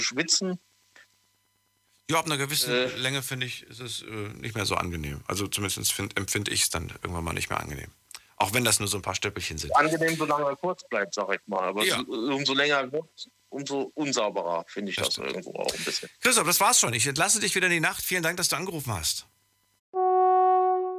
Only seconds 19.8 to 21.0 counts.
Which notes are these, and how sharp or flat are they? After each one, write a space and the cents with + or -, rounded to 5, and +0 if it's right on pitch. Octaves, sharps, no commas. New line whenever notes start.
F#4 +0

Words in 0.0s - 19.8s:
schwitzen. Ja, ab einer gewissen Äh. Länge finde ich, ist es äh, nicht mehr so angenehm. Also zumindest find, empfinde ich es dann irgendwann mal nicht mehr angenehm. Auch wenn das nur so ein paar Stöppelchen sind. Angenehm, solange er kurz bleibt, sag ich mal. Aber Ja. so, umso länger wird, umso unsauberer finde ich Das das, irgendwo auch ein bisschen. Christoph, das war's schon. Ich entlasse dich wieder in die Nacht. Vielen Dank, dass du angerufen hast.